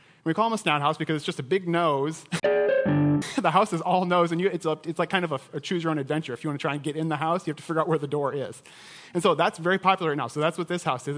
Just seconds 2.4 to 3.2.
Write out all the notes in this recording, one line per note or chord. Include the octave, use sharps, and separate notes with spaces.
G#4 D5
C5 C#5
G2 D3